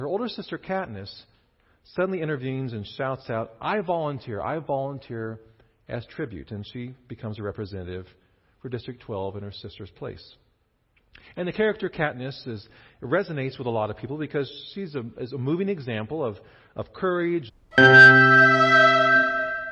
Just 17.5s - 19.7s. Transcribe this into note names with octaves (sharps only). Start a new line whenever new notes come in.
C3 E5 G6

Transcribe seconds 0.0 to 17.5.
her older sister Katniss suddenly intervenes and shouts out, I volunteer, I volunteer as tribute. And she becomes a representative for District 12 in her sister's place. And the character Katniss is, resonates with a lot of people because she's a, a moving example of, of courage